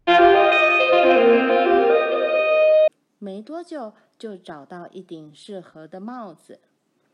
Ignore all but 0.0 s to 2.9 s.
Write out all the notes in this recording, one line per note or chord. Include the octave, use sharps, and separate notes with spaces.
F4
G4
D#5
D#5
C5
F4
C4
A#3
C4
F4
G4
A#4
D#5
C5
D#5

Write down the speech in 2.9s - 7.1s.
没多久就找到一顶适合的帽子。